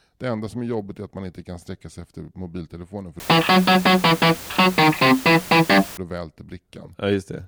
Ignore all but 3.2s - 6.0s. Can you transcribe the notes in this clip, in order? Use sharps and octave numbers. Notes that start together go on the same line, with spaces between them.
E3
F#3
F#3
F#3
E3
E3
F#3
D#3
C3
E3
E3
G2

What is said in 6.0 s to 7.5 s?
då välter brickan. Ja just det.